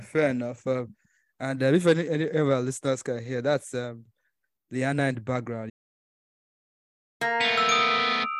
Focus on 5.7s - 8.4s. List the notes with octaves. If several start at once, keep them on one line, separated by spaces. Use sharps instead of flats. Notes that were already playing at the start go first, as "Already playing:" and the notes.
A#3
A3 B3 F7
E6
D#6 D7